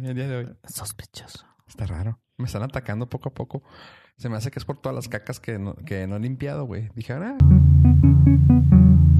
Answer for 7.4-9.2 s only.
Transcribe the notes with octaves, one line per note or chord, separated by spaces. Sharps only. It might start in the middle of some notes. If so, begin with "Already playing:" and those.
Already playing: E2 C#3
F#3
B3
E2 C#3 C#4
C#4
B3
E2 C#3 F#3